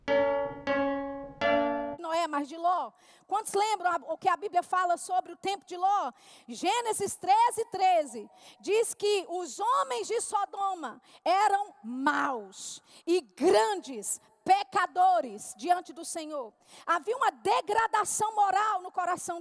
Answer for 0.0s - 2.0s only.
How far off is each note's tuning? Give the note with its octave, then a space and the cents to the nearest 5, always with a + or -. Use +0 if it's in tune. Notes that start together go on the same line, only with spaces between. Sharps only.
C#4 +25 A#4 -35
C#4 +0 C5 +45
A#3 +0 D4 -30 E5 +45